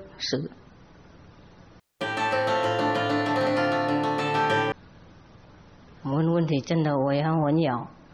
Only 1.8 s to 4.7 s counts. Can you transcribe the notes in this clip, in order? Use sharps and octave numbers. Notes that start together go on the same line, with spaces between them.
A2 G4
A3 A4
A2 C4
A3 F4
A2 F4
A3 D4
A2 F4
A3 D4
D3 A3
C4
A3
D4
D3 F4
A3
D3
A3
D3 A4
A3 G4
A2 G4